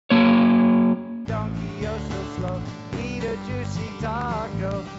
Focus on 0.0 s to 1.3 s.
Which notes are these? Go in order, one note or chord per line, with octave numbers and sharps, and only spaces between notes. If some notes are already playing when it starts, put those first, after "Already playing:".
F#3 A#3 C#5